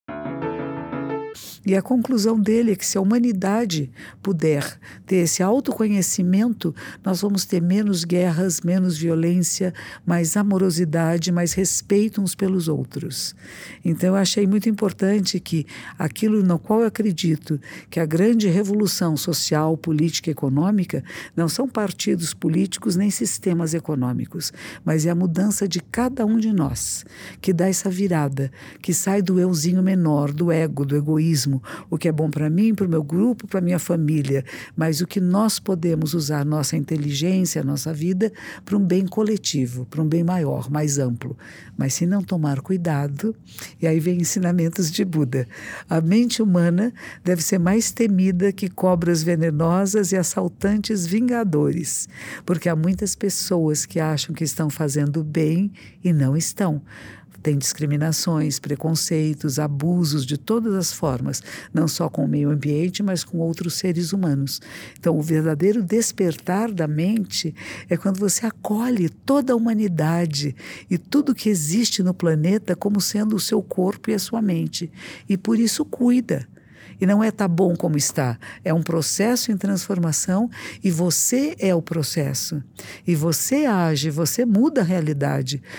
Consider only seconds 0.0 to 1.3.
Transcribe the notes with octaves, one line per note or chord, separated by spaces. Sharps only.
D2
C#3 E3
E2 A4
C#3 E3
E2
C#3 E3
A4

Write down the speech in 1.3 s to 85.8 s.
e a conclusão dele é que se a humanidade puder ter esse autoconhecimento, nós vamos ter menos guerras, menos violência, mais amorosidade, mais respeito uns pelos outros. Então eu achei muito importante que aquilo no qual eu acredito que a grande revolução social, política e econômica não são partidos políticos nem sistemas econômicos, mas é a mudança de cada um de nós que dá essa virada, que sai do euzinho menor, do ego, do egoísmo mesmo o que é bom para mim, para o meu grupo, para minha família, mas o que nós podemos usar nossa inteligência, nossa vida para um bem coletivo, para um bem maior, mais amplo. Mas se não tomar cuidado, e aí vem ensinamentos de Buda. A mente humana deve ser mais temida que cobras venenosas e assaltantes vingadores, porque há muitas pessoas que acham que estão fazendo bem e não estão tem discriminações, preconceitos, abusos de todas as formas, não só com o meio ambiente, mas com outros seres humanos. Então, o verdadeiro despertar da mente é quando você acolhe toda a humanidade e tudo que existe no planeta como sendo o seu corpo e a sua mente. E por isso cuida. E não é tá bom como está, é um processo em transformação e você é o processo. E você age, você muda a realidade